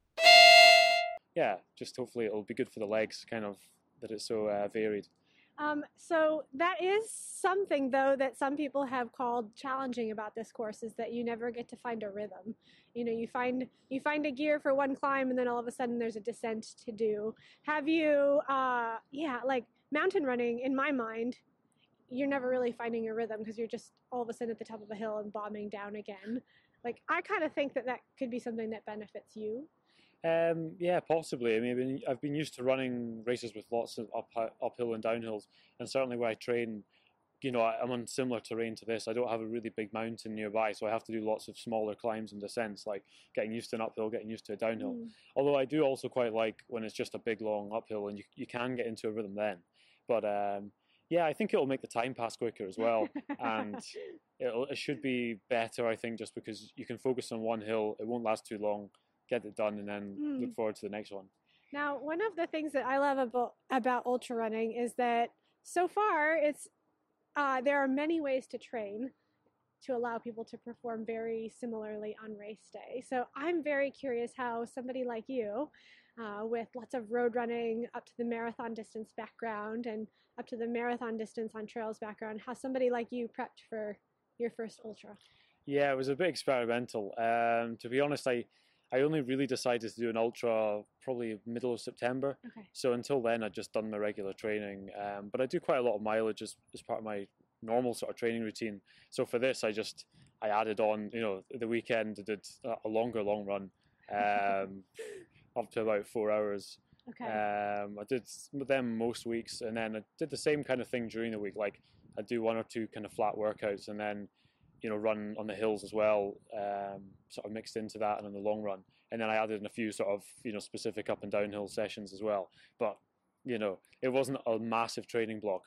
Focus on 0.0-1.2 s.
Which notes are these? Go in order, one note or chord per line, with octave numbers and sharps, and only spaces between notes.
E5 F5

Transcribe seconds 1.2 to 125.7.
yeah, just hopefully it'll be good for the legs. Kind of that it's so uh, varied. Um, so that is something though that some people have called challenging about this course is that you never get to find a rhythm. You know, you find you find a gear for one climb and then all of a sudden there's a descent to do. Have you uh yeah, like mountain running in my mind, you're never really finding a rhythm because you're just all of a sudden at the top of a hill and bombing down again. Like I kind of think that that could be something that benefits you. Um, yeah, possibly. I mean, I've been used to running races with lots of up, uphill and downhills, and certainly where I train, you know, I'm on similar terrain to this. I don't have a really big mountain nearby, so I have to do lots of smaller climbs and descents, like getting used to an uphill, getting used to a downhill. Mm. Although I do also quite like when it's just a big long uphill and you, you can get into a rhythm then. But um, yeah, I think it'll make the time pass quicker as well, and it should be better. I think just because you can focus on one hill, it won't last too long, get it done, and then mm. look forward to the next one. Now, one of the things that I love about about ultra running is that so far it's uh, there are many ways to train to allow people to perform very similarly on race day. So I'm very curious how somebody like you, uh, with lots of road running up to the marathon distance background and up to the marathon distance on trails background, how somebody like you prepped for your first ultra. Yeah, it was a bit experimental. Um, to be honest, I I only really decided to do an ultra probably middle of September. Okay. So until then, I'd just done my regular training. Um, but I do quite a lot of mileage as, as part of my normal sort of training routine. So for this, I just I added on, you know, the weekend I did a longer long run, um, up to about four hours. Okay. Um, I did them most weeks, and then I did the same kind of thing during the week. Like I do one or two kind of flat workouts, and then you know run on the hills as well, um, sort of mixed into that, and in the long run, and then I added in a few sort of you know specific up and downhill sessions as well. But you know, it wasn't a massive training block.